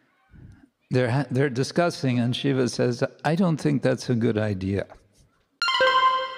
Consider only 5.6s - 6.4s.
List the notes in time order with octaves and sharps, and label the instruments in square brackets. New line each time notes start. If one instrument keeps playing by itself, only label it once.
[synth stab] F6
C6
B5
C5
C6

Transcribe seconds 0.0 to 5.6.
they're, they're discussing, and Shiva says, I don't think that's a good idea.